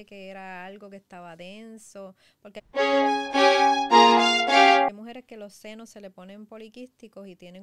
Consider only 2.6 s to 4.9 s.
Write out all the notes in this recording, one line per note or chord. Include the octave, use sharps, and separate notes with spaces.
C#4 G#4 C#5
G#5
C#4 G4 G#5
A#3 F4 G#4 A#5
F5
C#4 G4 F5